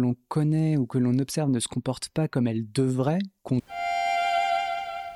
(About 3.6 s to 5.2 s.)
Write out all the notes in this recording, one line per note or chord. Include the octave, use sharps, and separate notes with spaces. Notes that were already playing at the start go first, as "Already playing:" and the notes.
F5 G5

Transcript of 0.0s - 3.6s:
l'on connaît ou que l'on observe ne se comportent pas comme elles devraient qu'on